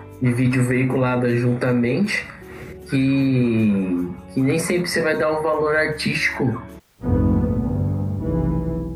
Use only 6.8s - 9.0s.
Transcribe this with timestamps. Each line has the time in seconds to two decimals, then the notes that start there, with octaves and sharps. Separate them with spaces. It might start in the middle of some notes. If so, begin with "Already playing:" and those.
7.00 F1 A#1 F2 G#2 A3 B3
7.56 D2 G2
8.21 F1 B1 E3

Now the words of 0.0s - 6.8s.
de vídeo veiculada juntamente, que, que nem sempre você vai dar o valor artístico